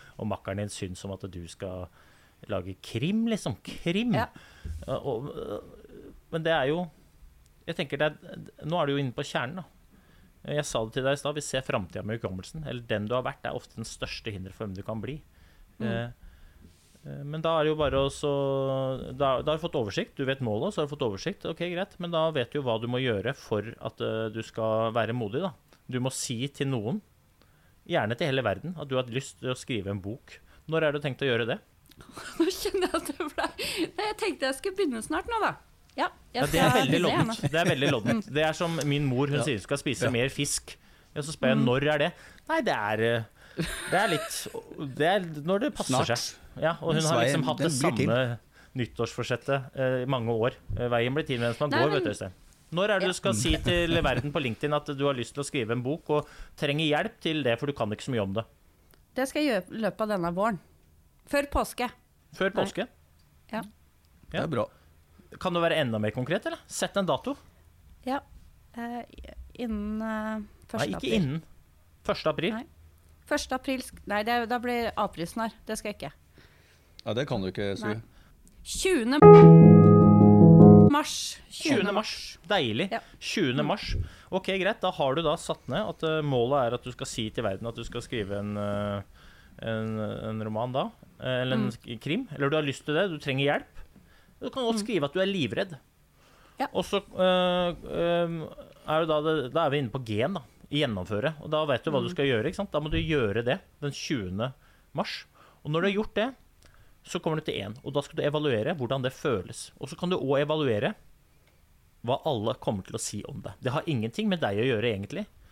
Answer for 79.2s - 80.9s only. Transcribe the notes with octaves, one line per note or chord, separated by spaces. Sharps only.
E3 G#4
E3
G#2
G#2
G#2
G#2
E3
G#2